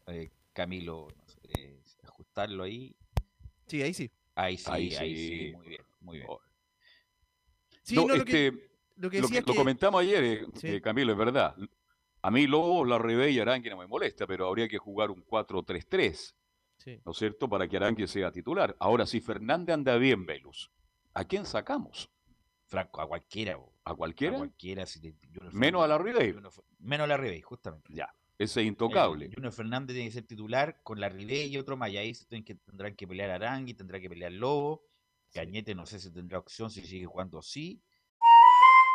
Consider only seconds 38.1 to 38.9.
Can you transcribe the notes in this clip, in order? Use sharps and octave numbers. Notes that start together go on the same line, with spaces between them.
A#5
B5
C6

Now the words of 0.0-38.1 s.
eh, Camilo. no sé, eh, ajustarlo ahí. Sí, ahí sí. Ahí sí, Ahí ahí sí. sí, muy bien, muy bien. Sí, No, no, lo este, que, lo que lo, decía que- es lo que- comentamos ayer, eh, Sí. eh, Camilo, es verdad. A mí Lobo, la y Arangui no me molesta, pero habría que jugar un 4-3-3, Sí. ¿no es cierto? Para que Arangui sea titular. Ahora, si Fernández anda bien, Velus, ¿a quién sacamos? Franco, a cualquiera. ¿A cualquiera? A cualquiera. si te- Junior Menos a la Fernández- Ribey. Junior Fer- Menos a la Ribey, justamente. Ya, ese es intocable. Eh, Junior Fernández tiene que ser titular con la Ribey y otro más. Y ahí se tienen que, tendrán que pelear Arangui, tendrá que pelear Lobo. Cañete no sé si tendrá opción, si sigue jugando sí.